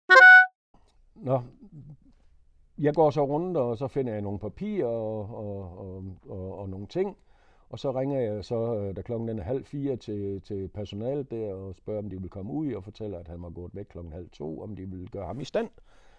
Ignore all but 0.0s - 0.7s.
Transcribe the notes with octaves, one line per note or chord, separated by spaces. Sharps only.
F#4
C5
F#5